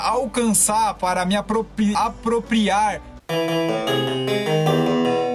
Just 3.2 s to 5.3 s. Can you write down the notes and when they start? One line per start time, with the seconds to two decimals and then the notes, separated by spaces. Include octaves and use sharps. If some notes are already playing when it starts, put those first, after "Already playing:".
3.29 E3
3.48 E3
3.69 A2
3.87 C3 G#4
4.07 C3
4.28 G#3
4.46 D#3
4.66 E2 G4
4.87 E2
5.05 B2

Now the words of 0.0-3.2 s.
alcançar, para me apropriar